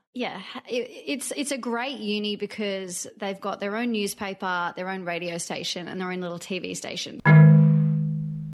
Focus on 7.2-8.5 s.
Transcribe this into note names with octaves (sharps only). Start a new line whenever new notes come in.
D#3 G#3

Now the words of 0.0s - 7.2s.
yeah it, it's it's a great uni because they've got their own newspaper their own radio station and their own little tv station.